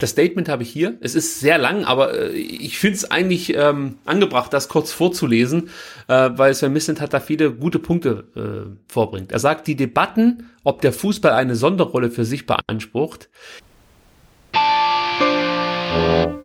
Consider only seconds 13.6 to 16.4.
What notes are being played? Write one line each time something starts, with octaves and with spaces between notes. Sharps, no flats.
F3 D5 A5
D4 C5 D6 C7
E2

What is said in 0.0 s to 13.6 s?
Das Statement habe ich hier. Es ist sehr lang, aber äh, ich finde es eigentlich ähm, angebracht, das kurz vorzulesen, äh, weil Sven Misland hat da viele gute Punkte äh, vorbringt. Er sagt, die Debatten, ob der Fußball eine Sonderrolle für sich beansprucht,